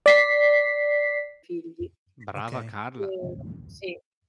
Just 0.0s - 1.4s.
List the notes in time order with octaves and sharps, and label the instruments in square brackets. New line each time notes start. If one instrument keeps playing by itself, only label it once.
[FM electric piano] D5 B6 C7